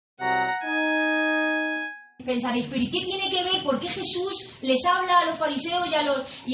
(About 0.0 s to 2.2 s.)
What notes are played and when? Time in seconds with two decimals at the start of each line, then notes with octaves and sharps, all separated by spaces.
0.20 C2 C3 F#3 F#5 A#5
0.64 D#4 G#5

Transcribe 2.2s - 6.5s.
pensaréis, pero ¿y qué tiene que ver? ¿Por qué Jesús les habla a los fariseos y a los, y